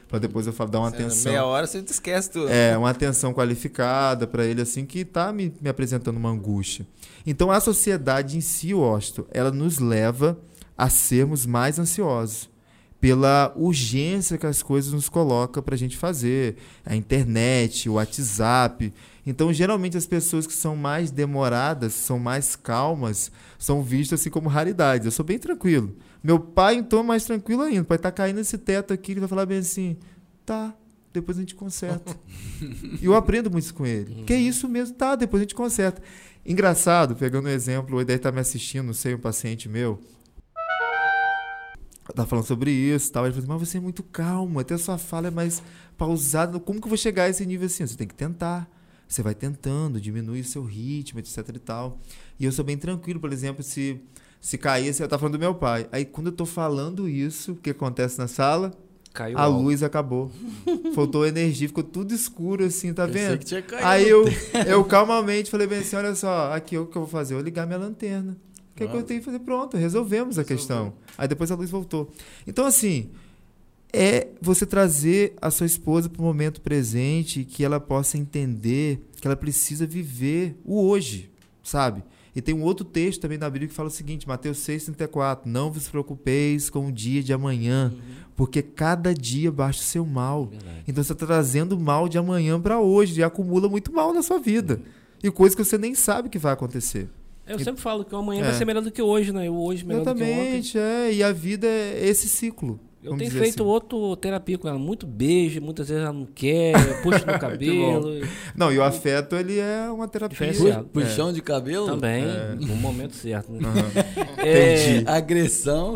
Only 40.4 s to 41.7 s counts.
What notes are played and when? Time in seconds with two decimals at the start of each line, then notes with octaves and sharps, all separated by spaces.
40.57 E5
40.69 F#5
40.80 A#4
40.92 G5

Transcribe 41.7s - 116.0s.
tá falando sobre isso tal. Ele falou assim, mas você é muito calmo, até a sua fala é mais pausada. Como que eu vou chegar a esse nível assim? Você tem que tentar. Você vai tentando, diminui o seu ritmo, etc e tal. E eu sou bem tranquilo, por exemplo, se, se cair, você tá falando do meu pai. Aí quando eu tô falando isso, o que acontece na sala? Caiu a luz acabou. Faltou energia, ficou tudo escuro assim, tá vendo? Aí eu, eu calmamente falei bem assim: olha só, aqui o que eu vou fazer? Eu vou ligar minha lanterna que, é que eu tenho que fazer? Pronto, resolvemos a questão. Aí depois a luz voltou. Então, assim, é você trazer a sua esposa para o momento presente, que ela possa entender que ela precisa viver o hoje, sabe? E tem um outro texto também na Bíblia que fala o seguinte, Mateus 6,34, não vos preocupeis com o dia de amanhã, uhum. porque cada dia baixa o seu mal. Verdade. Então você está trazendo mal de amanhã para hoje e acumula muito mal na sua vida. Uhum. E coisas que você nem sabe que vai acontecer. Eu e... sempre falo que o amanhã é. vai ser melhor do que hoje, né? O hoje melhor Exatamente, do que ontem. é. E a vida é esse ciclo. Eu tenho feito assim. outro terapia com ela, muito beijo, muitas vezes ela não quer, puxa no cabelo. e... Não, e o afeto ele é uma terapia. Puxão é. de cabelo? Também, é. no momento certo. Né? Uhum. é, Agressão.